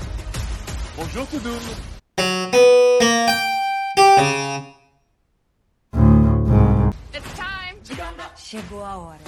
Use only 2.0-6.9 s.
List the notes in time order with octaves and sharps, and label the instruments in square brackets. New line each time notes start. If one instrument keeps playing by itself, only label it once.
[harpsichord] F#3
B3
A#3
G5
G4
C#3
[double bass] D2 A2
C2 G#2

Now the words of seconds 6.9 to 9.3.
It's time. Chegou a hora.